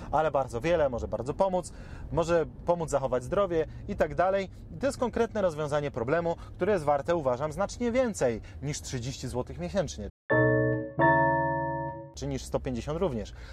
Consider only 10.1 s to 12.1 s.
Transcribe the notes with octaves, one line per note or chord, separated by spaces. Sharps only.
C#2 B2 D#4 A4 C#5 A6
D#2 C#3 E4 C#5 A#5 A6